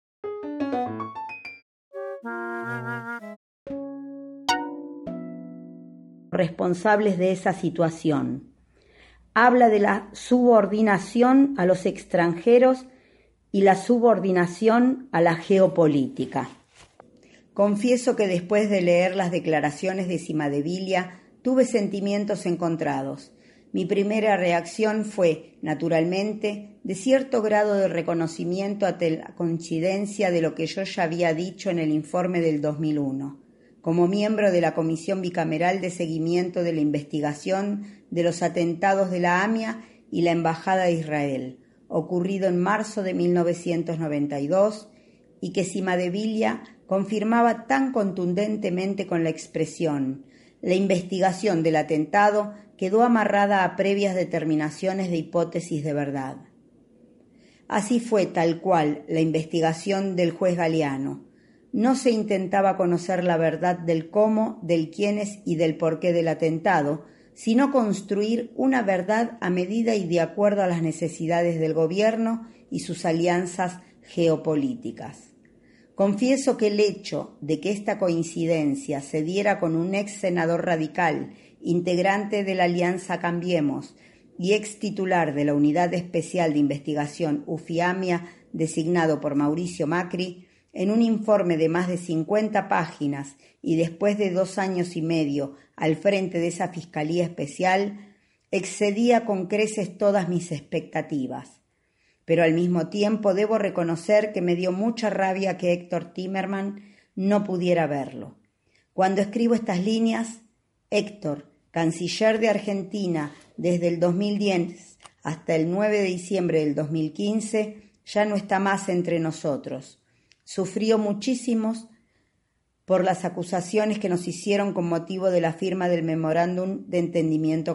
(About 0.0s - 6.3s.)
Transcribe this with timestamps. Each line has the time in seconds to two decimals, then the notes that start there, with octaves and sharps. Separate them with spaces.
0.24 G#4
0.43 D4
0.60 C#4
0.72 B3
0.86 A2
1.00 C#6
1.15 A5
1.29 D#7
1.45 D7
1.94 G4 C#5
2.23 A#3 F4
2.65 B2
3.20 G#3 E5
3.67 C#4 C#5
4.49 D4 F4 B4 F#5 A#5
5.06 F3 B3 E5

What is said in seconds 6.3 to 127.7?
responsables de esa situación. Habla de la subordinación a los extranjeros y la subordinación a la geopolítica. Confieso que después de leer las declaraciones de Cimadevilla tuve sentimientos encontrados. Mi primera reacción fue, naturalmente, de cierto grado de reconocimiento ante la coincidencia de lo que yo ya había dicho en el informe del 2001, como miembro de la Comisión Bicameral de Seguimiento de la Investigación de los Atentados de la AMIA y la Embajada de Israel, ocurrido en marzo de 1992, y que Cimadevilla confirmaba tan contundentemente con la expresión la investigación del atentado quedó amarrada a previas determinaciones de hipótesis de verdad. Así fue tal cual la investigación del juez Galeano. No se intentaba conocer la verdad del cómo, del quiénes y del porqué del atentado, sino construir una verdad a medida y de acuerdo a las necesidades del gobierno y sus alianzas geopolíticas. Confieso que el hecho de que esta coincidencia se diera con un ex senador radical, integrante de la Alianza Cambiemos, y ex titular de la Unidad Especial de Investigación UFIAMIA, designado por Mauricio Macri, en un informe de más de 50 páginas y después de dos años y medio al frente de esa Fiscalía Especial, excedía con creces todas mis expectativas. Pero al mismo tiempo debo reconocer que me dio mucha rabia que Héctor Timerman no pudiera verlo. Cuando escribo estas líneas, Héctor, canciller de Argentina desde el 2010 hasta el 9 de diciembre del 2015, ya no está más entre nosotros. Sufrió muchísimos por las acusaciones que nos hicieron con motivo de la firma del memorándum de entendimiento